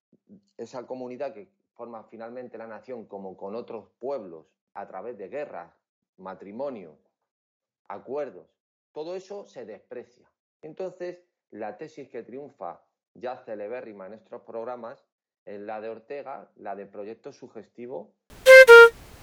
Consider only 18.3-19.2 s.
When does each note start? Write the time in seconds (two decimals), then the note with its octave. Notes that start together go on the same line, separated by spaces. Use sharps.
18.47 C5
18.68 A#4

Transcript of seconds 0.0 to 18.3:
esa comunidad que forma finalmente la nación como con otros pueblos a través de guerras, matrimonios, acuerdos, todo eso se desprecia. Entonces, la tesis que triunfa ya celebérrima en nuestros programas es la de Ortega, la de proyecto sugestivo